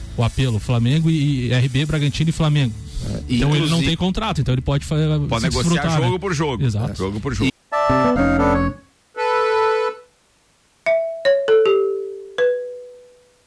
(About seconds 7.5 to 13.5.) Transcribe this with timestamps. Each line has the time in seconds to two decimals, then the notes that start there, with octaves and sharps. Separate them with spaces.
7.72 D5 E5 A5
7.89 C3
8.04 B3
8.16 F1 C#4 D#4 F5
8.38 B3 D4 A4
8.54 C#5
9.17 A4 B4
10.86 E5
11.25 C#5
11.48 A4
11.66 G4
12.38 B4